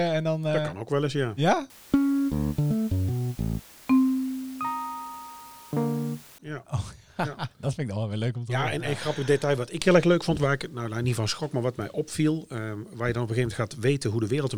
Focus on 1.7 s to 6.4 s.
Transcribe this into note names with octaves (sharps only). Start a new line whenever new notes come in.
C#4
D2
D3
A3
F#2
B2
A1
C4
A#5 D#6
D3 A#3